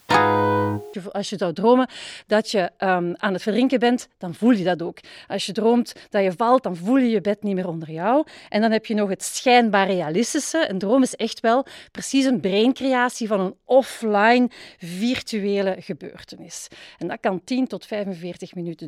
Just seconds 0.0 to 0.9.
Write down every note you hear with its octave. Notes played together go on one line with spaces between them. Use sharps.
G#2 D#4 F4 F#4 G#4 B4 A#5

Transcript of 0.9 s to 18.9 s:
je, als je zou dromen dat je um, aan het verdrinken bent, dan voel je dat ook. Als je droomt dat je valt, dan voel je je bed niet meer onder jou. En dan heb je nog het schijnbaar realistische. Een droom is echt wel precies een breincreatie van een offline virtuele gebeurtenis. En dat kan 10 tot 45 minuten